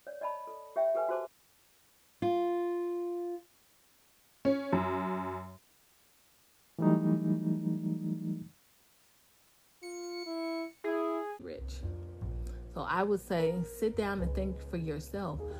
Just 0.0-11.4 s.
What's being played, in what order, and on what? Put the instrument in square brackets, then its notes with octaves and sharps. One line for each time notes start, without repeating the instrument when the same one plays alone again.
[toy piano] C#5 D5
D5 D#5 A5 B5
A4
G4 C#5 E5 G5
G4 A4 B4 G#5
F#4 G#4 C5 A5 D6
[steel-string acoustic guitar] F4
[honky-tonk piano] C#4
F#2
[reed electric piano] E3 F#3 G3 A3 D#4
[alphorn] F4 [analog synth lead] C#7
[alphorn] E4
[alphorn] E4 [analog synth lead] G#4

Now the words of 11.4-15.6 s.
rich. So I would say sit down and think for yourself,